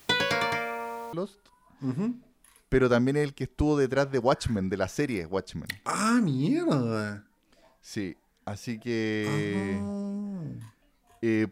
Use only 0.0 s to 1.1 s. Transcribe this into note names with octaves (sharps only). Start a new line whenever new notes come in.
B4
C#5
A#3
D5
A#3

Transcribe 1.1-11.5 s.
Lost, pero también el que estuvo detrás de Watchmen, de la serie Watchmen. Ah, mierda. Sí, así que... Ah. Eh,